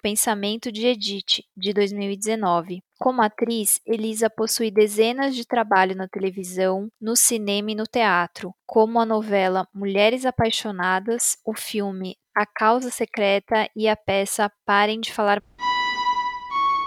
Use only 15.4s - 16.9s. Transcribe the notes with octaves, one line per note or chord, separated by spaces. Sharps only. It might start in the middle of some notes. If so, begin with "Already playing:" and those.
B5
C#6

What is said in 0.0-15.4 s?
Pensamento de Edith, de 2019. Como atriz, Elisa possui dezenas de trabalhos na televisão, no cinema e no teatro, como a novela Mulheres Apaixonadas, o filme A Causa Secreta e a peça Parem de Falar